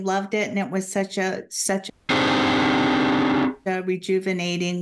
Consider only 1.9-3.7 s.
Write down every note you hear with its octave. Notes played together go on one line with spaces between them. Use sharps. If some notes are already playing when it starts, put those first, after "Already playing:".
C4 D4 D#4 G4 G#4 C5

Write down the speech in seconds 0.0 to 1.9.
loved it and it was such a such